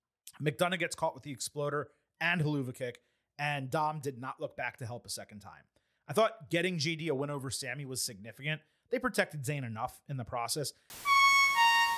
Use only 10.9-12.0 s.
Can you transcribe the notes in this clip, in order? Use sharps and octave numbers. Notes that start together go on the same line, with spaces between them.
C#6
A#5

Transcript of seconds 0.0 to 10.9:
McDonagh gets caught with the exploder and Helluva kick, and Dom did not look back to help a second time. I thought getting JD a win over Sami was significant. They protected Zayn enough in the process.